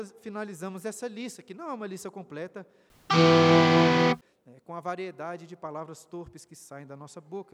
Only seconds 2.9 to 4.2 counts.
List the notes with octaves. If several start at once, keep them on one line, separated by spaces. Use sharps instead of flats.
E3 B3 G4